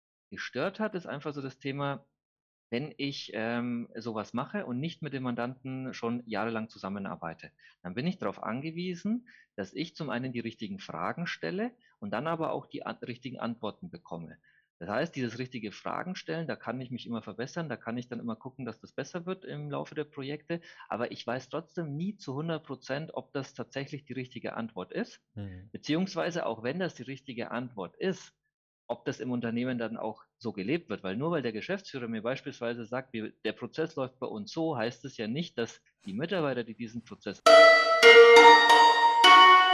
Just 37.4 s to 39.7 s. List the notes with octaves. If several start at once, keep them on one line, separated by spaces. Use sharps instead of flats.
E5
A#3
A#5
A#5
F#4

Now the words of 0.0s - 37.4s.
gestört hat, ist einfach so das Thema, wenn ich ähm, sowas mache und nicht mit dem Mandanten schon jahrelang zusammenarbeite. Dann bin ich darauf angewiesen, dass ich zum einen die richtigen Fragen stelle und dann aber auch die an richtigen Antworten bekomme. Das heißt, dieses richtige Fragen stellen, da kann ich mich immer verbessern, da kann ich dann immer gucken, dass das besser wird im Laufe der Projekte, aber ich weiß trotzdem nie zu 100 Prozent, ob das tatsächlich die richtige Antwort ist, mhm. beziehungsweise auch wenn das die richtige Antwort ist, ob das im Unternehmen dann auch so gelebt wird. Weil nur weil der Geschäftsführer mir beispielsweise sagt, wie, der Prozess läuft bei uns so, heißt es ja nicht, dass die Mitarbeiter, die diesen Prozess